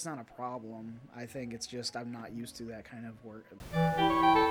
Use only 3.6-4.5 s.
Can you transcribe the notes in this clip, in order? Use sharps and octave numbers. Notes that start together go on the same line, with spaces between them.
E3 D5
E4 G4
C#5
G5
A4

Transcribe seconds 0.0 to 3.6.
not a problem. I think it's just I'm not used to that kind of work